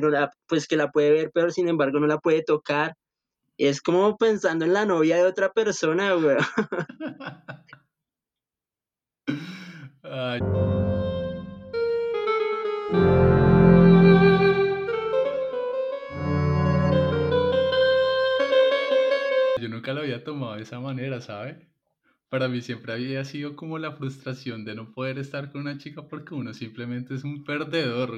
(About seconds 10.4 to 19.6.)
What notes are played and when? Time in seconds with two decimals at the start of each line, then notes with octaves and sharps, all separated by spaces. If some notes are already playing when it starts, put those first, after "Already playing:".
Already playing: G1 F2 C3
10.54 C5
11.74 A#4
12.14 G#4
12.27 A4
12.40 G#4
12.52 A4
12.65 G#4
12.93 F1 F2 D3 F3 G4
14.53 G4
14.88 A#4
14.93 A4
15.13 C5
15.25 C#5
15.33 C5
15.53 B4
15.73 C5
15.92 C#5
16.12 F2 D3 F#3
16.92 C5
17.12 A#4
17.32 B4
17.52 C5
17.72 C5
18.39 C#5
18.52 C5
18.72 C#5
18.91 C5
19.11 C#5
19.31 C5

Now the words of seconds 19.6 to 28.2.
yo nunca lo había tomado de esa manera, ¿sabe? Para mí siempre había sido como la frustración de no poder estar con una chica porque uno simplemente es un perdedor,